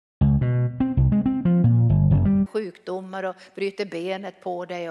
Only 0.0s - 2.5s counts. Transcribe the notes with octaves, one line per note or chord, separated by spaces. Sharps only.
C#2
B2
C4
C2
G#3
C4
F3
A#2
G1
F#1
G3